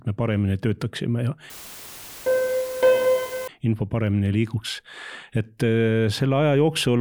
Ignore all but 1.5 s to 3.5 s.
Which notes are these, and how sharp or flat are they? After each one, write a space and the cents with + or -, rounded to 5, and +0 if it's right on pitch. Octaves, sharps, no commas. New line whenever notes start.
C5 -30
C5 -35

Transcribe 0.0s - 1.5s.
et me paremini töötaksime ja